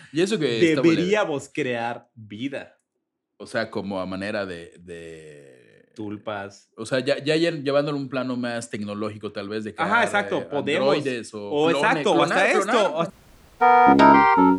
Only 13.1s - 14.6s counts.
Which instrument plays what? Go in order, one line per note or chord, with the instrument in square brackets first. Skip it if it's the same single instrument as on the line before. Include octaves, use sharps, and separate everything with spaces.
[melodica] B3 A#4
[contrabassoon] C#2
[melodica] D#4 E4 A4 [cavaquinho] A#4
[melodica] G4 G5 C6
[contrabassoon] F#2 [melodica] A4